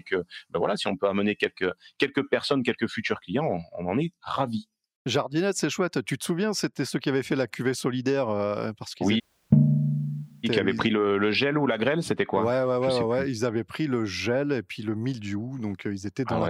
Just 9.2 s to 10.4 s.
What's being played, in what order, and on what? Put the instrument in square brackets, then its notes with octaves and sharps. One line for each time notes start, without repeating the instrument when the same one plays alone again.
[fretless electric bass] D3 G#3 A#3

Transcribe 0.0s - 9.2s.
que bah, voilà, si on peut amener quelques quelques personnes, quelques futurs clients, on, on en est ravis. Jardinette, c'est chouette. Tu te souviens, c'était ceux qui avaient fait la cuvée solidaire euh, parce qu'ils Oui,